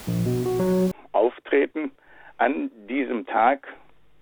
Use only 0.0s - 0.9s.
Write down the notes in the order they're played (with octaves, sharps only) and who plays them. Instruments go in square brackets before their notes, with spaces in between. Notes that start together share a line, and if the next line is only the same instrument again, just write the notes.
[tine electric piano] A#1
B2
F#4
F#3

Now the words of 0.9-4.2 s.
auftreten an diesem Tag